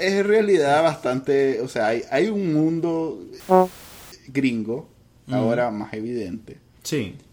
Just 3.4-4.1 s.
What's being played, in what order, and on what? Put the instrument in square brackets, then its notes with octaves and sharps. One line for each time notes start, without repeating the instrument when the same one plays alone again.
[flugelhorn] F#3